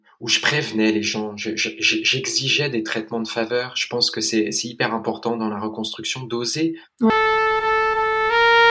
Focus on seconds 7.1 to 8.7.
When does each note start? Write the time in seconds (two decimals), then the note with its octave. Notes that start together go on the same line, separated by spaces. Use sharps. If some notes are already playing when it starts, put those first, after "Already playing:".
Already playing: A4
7.61 A4
7.95 A4
8.30 A#4